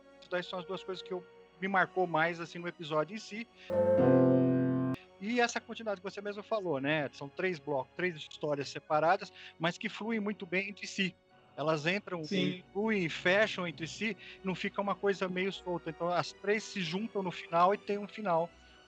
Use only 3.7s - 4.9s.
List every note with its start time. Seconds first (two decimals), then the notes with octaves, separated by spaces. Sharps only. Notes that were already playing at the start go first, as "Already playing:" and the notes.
Already playing: G2 F3 A3 D4 A4 C5
3.98 C3 F3 B3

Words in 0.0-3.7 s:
são as duas coisas que eu, me marcou mais assim no episódio em si.